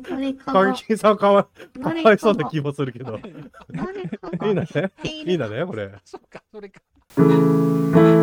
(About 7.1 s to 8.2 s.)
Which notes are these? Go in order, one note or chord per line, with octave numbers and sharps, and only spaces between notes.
C#3 E3 A3
E3 A3 E4